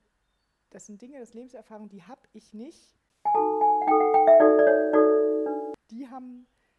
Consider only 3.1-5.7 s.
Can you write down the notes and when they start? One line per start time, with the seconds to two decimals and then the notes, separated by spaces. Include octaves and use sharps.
3.25 G#5
3.35 D#4 F#4 A4 A5
3.61 G#5
3.82 F#5
3.87 D#4 F#4 A4 G5
4.00 F#5
4.14 G5
4.27 E5
4.40 D#4 F#4 A4 D5
4.59 D5
4.67 C#5
4.93 D#4 F#4 A4 D5
5.46 D4 F#4 B4